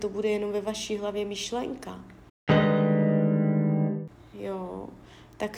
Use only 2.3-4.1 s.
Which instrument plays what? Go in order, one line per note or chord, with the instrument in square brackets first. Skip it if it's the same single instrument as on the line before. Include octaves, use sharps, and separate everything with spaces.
[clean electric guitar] D3 D#3 G3 G#3 B4 D#5